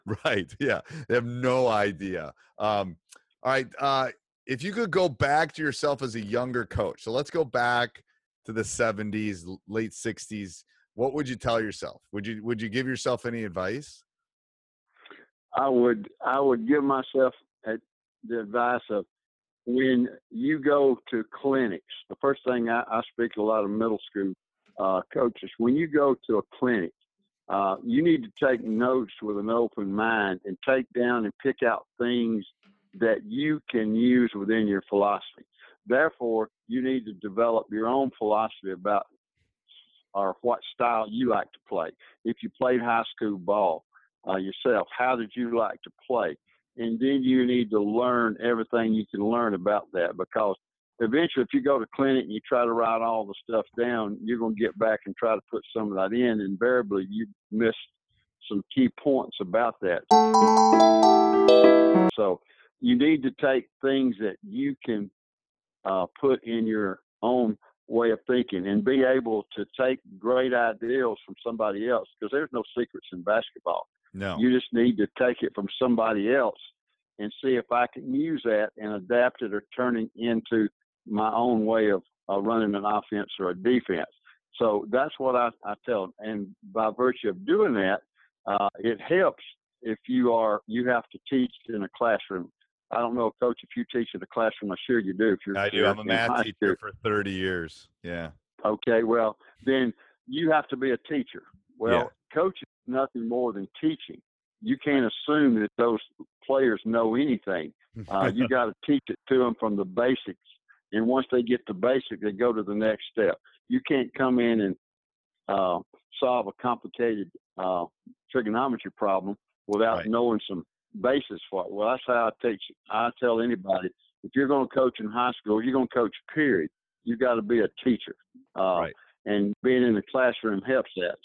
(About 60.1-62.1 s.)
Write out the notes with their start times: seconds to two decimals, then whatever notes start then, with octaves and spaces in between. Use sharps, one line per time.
60.11 A3 F#5 A5
60.34 G5 B5
60.41 A3
60.47 A5
60.57 G5 B5
60.73 E4
60.80 E5 G5
61.03 G4 F#5 A5
61.33 G4
61.48 B4 D#5
61.64 E4
61.94 F#3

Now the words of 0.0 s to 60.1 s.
Right. Yeah, they have no idea. Um, all right. Uh, if you could go back to yourself as a younger coach, so let's go back to the 70s, late 60s. What would you tell yourself? Would you would you give yourself any advice? I would I would give myself the advice of when you go to clinics, the first thing I, I speak to a lot of middle school uh, coaches, when you go to a clinic, uh, you need to take notes with an open mind and take down and pick out things that you can use within your philosophy. Therefore, you need to develop your own philosophy about or what style you like to play. If you played high school ball uh, yourself, how did you like to play? And then you need to learn everything you can learn about that because eventually if you go to clinic and you try to write all the stuff down you're going to get back and try to put some of that in invariably you miss some key points about that.